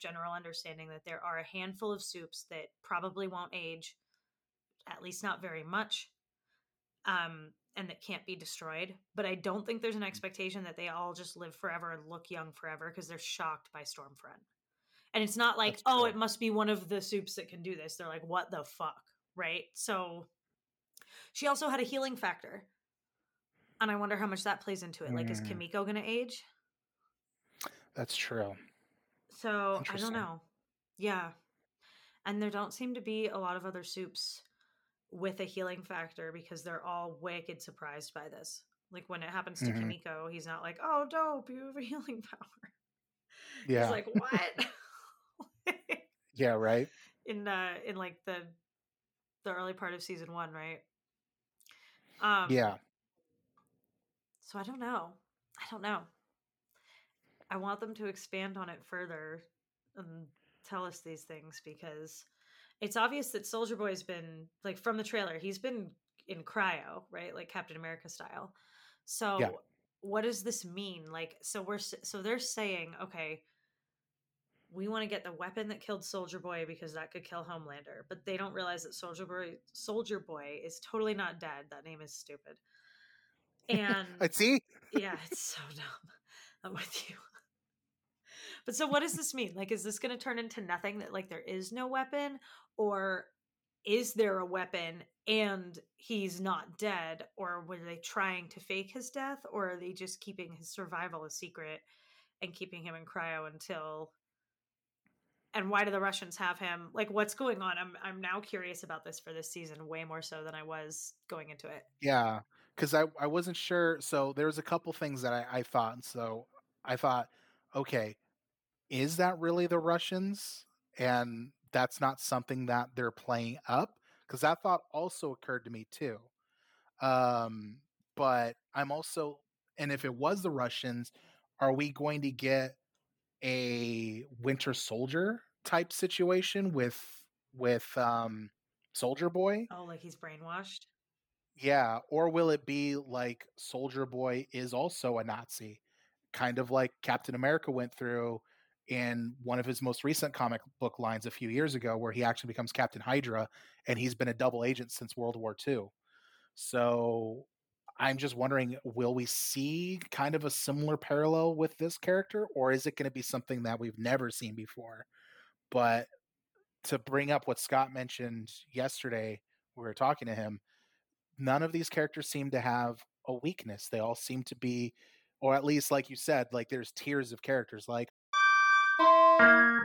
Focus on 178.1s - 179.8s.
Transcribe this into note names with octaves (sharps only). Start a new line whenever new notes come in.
D6 G6
E4 C6
A#3 G#6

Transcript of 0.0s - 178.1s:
general understanding that there are a handful of soups that probably won't age at least not very much um and that can't be destroyed but i don't think there's an expectation that they all just live forever and look young forever because they're shocked by stormfront. And it's not like That's oh true. it must be one of the soups that can do this. They're like what the fuck right? So she also had a healing factor. And i wonder how much that plays into it. Like is Mm. kimiko gonna age? That's true. So i don't know. Yeah. And there don't seem to be a lot of other soups with a healing factor because they're all wicked surprised by this. Like when it happens to Mhm. kimiko he's not like oh dope you have a healing power. Yeah. he's like what? Yeah right? In uh in like the the early part of season one right? Um yeah. so i don't know. I don't know. I want them to expand on it further and tell us these things because it's obvious that soldier boy's been like from the trailer he's been in cryo right like captain america style so Yeah. what does this mean? Like, so we're so they're saying, okay, we want to get the weapon that killed Soldier Boy because that could kill Homelander, but they don't realize that Soldier Boy Soldier Boy is totally not dead. That name is stupid. And I see. yeah, it's so dumb. I'm with you. But so what does this mean? Like is this going to turn into nothing that like there is no weapon or is there a weapon and he's not dead or were they trying to fake his death or are they just keeping his survival a secret and keeping him in cryo until and why do the Russians have him? Like, what's going on? I'm I'm now curious about this for this season, way more so than I was going into it. Yeah, because I I wasn't sure. So there was a couple things that I, I thought. So I thought, okay, is that really the Russians? And that's not something that they're playing up because that thought also occurred to me too. Um, but I'm also, and if it was the Russians, are we going to get a Winter Soldier type situation with with um, Soldier Boy? Oh, like he's brainwashed. Yeah, or will it be like Soldier Boy is also a Nazi, kind of like Captain America went through in one of his most recent comic book lines a few years ago, where he actually becomes Captain Hydra, and he's been a double agent since World War II. So I'm just wondering, will we see kind of a similar parallel with this character, or is it going to be something that we've never seen before? But to bring up what Scott mentioned yesterday, we were talking to him. None of these characters seem to have a weakness. They all seem to be, or at least, like you said, like there's tiers of characters. Like